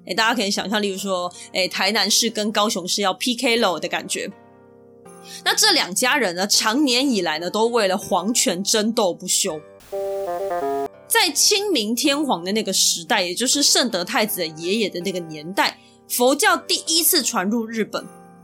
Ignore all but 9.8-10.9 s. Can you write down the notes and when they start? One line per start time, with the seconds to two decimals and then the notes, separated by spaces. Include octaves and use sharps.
9.92 G3
10.27 F3
10.39 G3
10.50 F3
10.61 C#3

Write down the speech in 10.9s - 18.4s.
在清明天皇的那个时代，也就是圣德太子的爷爷的那个年代，佛教第一次传入日本